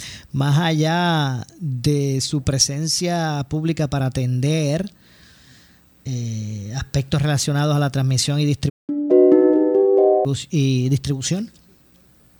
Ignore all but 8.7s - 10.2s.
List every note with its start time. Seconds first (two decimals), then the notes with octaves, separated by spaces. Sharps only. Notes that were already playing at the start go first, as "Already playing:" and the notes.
8.89 D4
9.10 F#4 B4 D#5
9.32 D#4
9.53 G4 B4
9.75 G4
9.97 C5 D#5 F#5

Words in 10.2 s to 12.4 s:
y distribución,